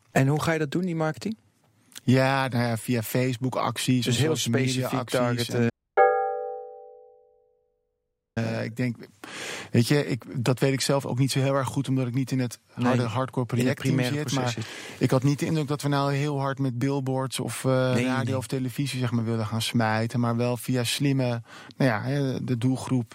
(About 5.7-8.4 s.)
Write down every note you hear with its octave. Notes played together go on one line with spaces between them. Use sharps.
A4 B4 D5 G5